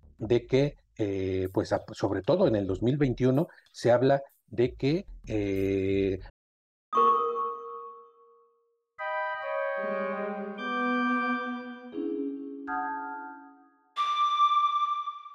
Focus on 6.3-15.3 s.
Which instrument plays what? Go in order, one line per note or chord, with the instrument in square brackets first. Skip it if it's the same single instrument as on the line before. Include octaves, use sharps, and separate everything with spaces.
[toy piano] A#4 C#6 D#6
[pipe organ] D#5 G5 B5
C#5 D#5 G5
[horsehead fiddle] G3 G#3
[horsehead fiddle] B3 [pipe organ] D6 G6
[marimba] C#4 D4 E4 G#4
F#5 A5 D#6 F6 G6 G#6
[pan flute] D6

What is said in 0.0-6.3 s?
de que, eh, pues sobre todo en el 2021, se habla de que eh,